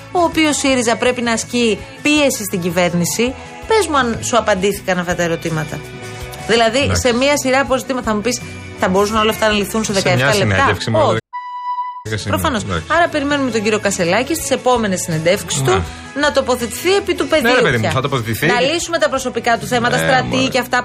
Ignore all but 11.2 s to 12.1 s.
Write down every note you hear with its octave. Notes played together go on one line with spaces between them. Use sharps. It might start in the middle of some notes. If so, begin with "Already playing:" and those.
B5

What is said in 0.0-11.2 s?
ο οποίος ΣΥΡΙΖΑ πρέπει να ασκεί πίεση στην κυβέρνηση. Πες μου αν σου απαντήθηκαν αυτά τα ερωτήματα. Δηλαδή, Εντάξει. σε μία σειρά από ζητήματα θα μου πεις Θα μπορούσαν όλα αυτά να λυθούν σε 17 Σε μια λεπτά; συνέντευξη, με Όχι, 12